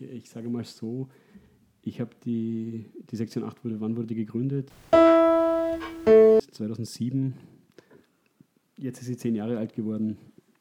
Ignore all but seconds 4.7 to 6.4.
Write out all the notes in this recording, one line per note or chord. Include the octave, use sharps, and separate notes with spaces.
E4
A3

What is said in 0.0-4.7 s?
ich sage mal so, ich habe die, die Sektion 8 wurde, wann wurde die gegründet?